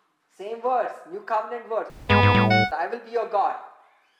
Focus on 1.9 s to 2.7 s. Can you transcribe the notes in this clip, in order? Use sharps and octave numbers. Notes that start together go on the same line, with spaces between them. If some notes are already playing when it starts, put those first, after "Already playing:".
G2 G#3 B3
G#2
A2 G3
F#5